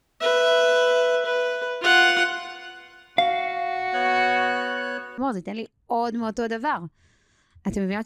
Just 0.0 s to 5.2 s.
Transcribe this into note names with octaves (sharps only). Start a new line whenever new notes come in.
B4 E5
B4
F4 F#5
F#4 F5
B3 C#5 F#6